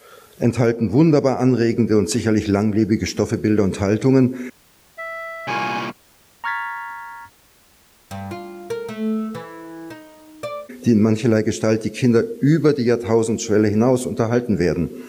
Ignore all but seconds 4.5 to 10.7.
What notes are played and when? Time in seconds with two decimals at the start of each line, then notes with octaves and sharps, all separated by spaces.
4.98 E5
5.48 C2 A#2 A#3 G#5 C#6
6.44 A#5 C#6 F6 G#6 A6 B6
8.11 G2
8.31 F4
8.70 A#4
8.89 A3
9.35 E3
9.90 D#4
10.43 D5